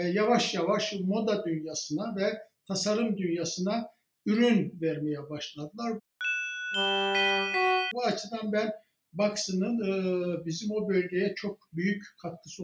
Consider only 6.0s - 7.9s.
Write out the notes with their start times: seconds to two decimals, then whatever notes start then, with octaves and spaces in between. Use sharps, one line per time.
6.21 F#6 E7
6.74 G3 G7
7.15 B6 D#7 G7
7.54 F#4 B6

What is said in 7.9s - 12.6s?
Bu açıdan ben Baksı'nın e, bizim o bölgeye çok büyük katkısı